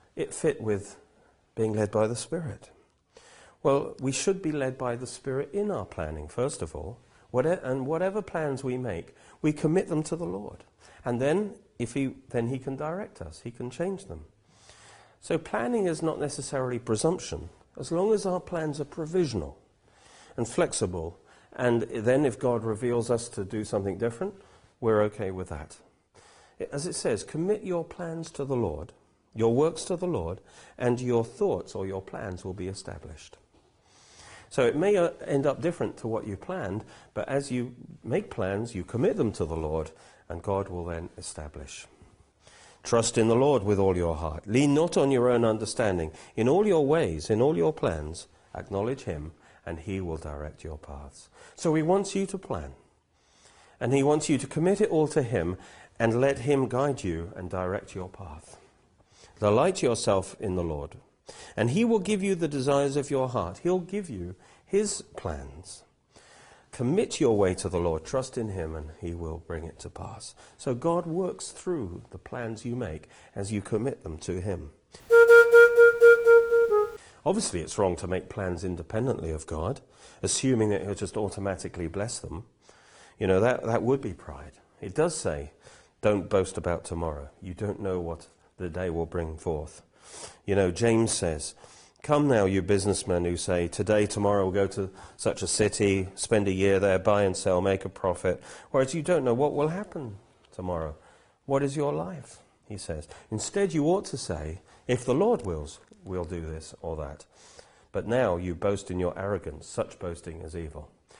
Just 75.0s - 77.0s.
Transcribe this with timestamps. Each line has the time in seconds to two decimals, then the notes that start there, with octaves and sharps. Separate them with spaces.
75.11 A#4
75.28 A#4
75.52 A#4
75.76 A#4
76.01 A#4
76.25 A#4
76.50 A#4
76.70 G#4